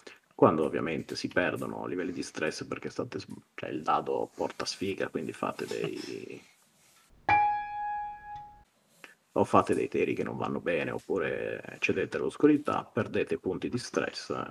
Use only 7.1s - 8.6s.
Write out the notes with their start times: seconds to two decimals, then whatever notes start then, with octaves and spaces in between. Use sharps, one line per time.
7.29 G#5 D7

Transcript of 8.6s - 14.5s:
o fate dei teri che non vanno bene oppure cedete all'oscurità, perdete punti di stress